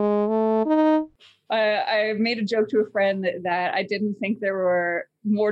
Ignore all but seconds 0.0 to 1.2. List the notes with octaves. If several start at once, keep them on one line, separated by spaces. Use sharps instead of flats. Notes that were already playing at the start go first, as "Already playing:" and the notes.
Already playing: G#3
A3
D#4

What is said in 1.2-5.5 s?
I made a joke to a friend that, that, I didn't think there were more